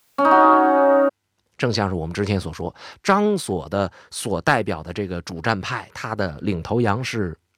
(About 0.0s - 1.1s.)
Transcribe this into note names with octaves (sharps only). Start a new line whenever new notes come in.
C#4
D#4
F#4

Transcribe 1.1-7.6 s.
正像是我们之前所说，张所的所代表的这个主战派，他的领头羊是